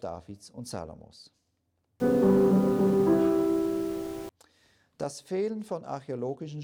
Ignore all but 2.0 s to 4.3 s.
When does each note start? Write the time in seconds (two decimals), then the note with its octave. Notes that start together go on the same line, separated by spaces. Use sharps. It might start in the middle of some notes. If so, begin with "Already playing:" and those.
Already playing: C#3 G3 B3
2.22 G3
2.51 G3
2.79 G3
3.07 E4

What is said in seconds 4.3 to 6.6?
Das Fehlen von archäologischen